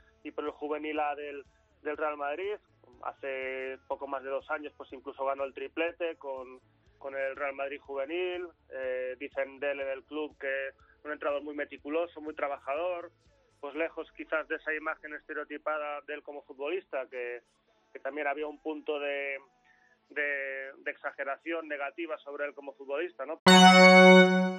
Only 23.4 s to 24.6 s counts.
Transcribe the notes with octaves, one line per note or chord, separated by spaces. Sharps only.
F#3 F#5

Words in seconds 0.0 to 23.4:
y por el juvenil A del, del Real Madrid. Hace poco más de dos años, pues incluso ganó el triplete con, con el Real Madrid juvenil. Eh, dicen de él el club que un entrenador muy meticuloso, muy trabajador, pues lejos quizás de esa imagen estereotipada de él como futbolista, que, que también había un punto de, de, de exageración negativa sobre él como futbolista, ¿no?